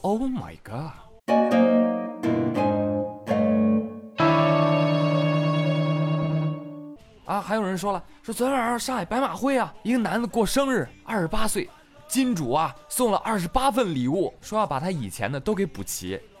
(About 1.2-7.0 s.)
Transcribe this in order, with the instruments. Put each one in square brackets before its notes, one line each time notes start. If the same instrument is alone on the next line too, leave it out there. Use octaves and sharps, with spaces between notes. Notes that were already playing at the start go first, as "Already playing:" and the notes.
[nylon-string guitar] A#3 F#4 D5 D#5 G#5
F#3 A#3 D#4 G#4 C5 D#5
G2 B2 D3 A#3 E4 F4
F2 G#2 D4 D#4 C5 G#5
D2 G2 A3 C#5 D#5 F5
[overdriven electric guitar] D#3 E3 [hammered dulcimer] D4 A5 [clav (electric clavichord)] E4 E5 [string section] C#5